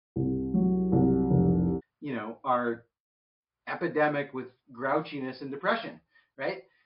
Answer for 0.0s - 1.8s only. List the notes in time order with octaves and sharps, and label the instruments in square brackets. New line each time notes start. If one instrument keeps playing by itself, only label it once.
[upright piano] C2
F#3
C2
F1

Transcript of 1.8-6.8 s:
you know, our epidemic with grouchiness and depression, right?